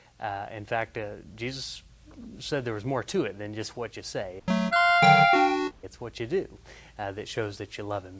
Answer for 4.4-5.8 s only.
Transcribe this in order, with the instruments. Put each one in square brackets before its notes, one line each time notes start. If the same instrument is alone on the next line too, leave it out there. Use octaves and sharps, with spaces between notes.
[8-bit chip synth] F#3 A3
[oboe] F5 [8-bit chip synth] C6 F#6
[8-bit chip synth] D3 D#3 F#3 [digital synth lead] G5
[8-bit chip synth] D4 F#4